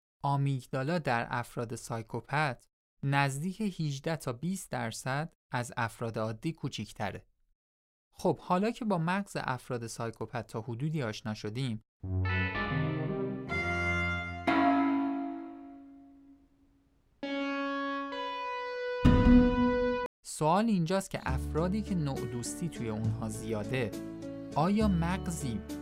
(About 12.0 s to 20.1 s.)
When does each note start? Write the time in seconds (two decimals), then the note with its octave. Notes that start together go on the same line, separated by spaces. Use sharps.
12.03 F#2
12.25 A4 B4
12.55 G1 G#3 F4 D5
12.70 C3 D#3
13.08 G3
13.47 F2 F5
14.47 C#4 E4 F5
17.23 C#4
18.12 B4
19.05 F3 B3
19.25 B3